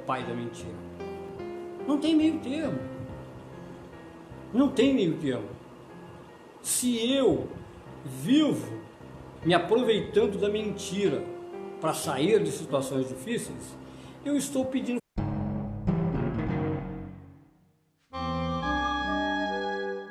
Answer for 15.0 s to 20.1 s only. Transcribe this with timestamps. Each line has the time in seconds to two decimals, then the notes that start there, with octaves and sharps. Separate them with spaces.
15.18 F#1 G#2
15.87 F#1 F#2 E3 G3
16.13 G#1 A#2 C#3
16.34 A2 D#3
16.47 F#1 F#2 D#3
18.13 E2 C4 D6
18.63 C2 D4 D5 G#5
19.07 G3 D4 D#5
19.49 G4 B4